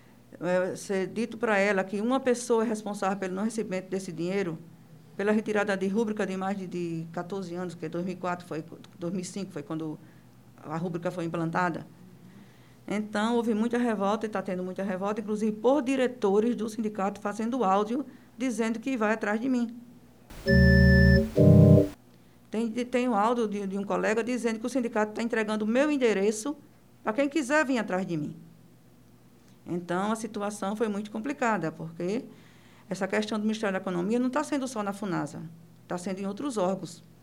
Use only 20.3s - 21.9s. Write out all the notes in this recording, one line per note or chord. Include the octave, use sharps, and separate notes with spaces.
D2 C3 F#3 A6
G2 C3 D#3 E3 G3 G#3